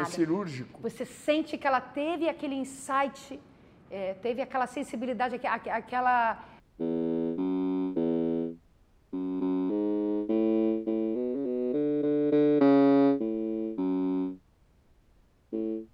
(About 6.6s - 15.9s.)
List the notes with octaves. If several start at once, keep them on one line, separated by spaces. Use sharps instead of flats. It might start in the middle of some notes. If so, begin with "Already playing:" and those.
E2
F#2
E2
F#2
F#2
G#2
A2
A2
B2
C#3
B2
D3
D3
D3
C#3
A2
F#2
A2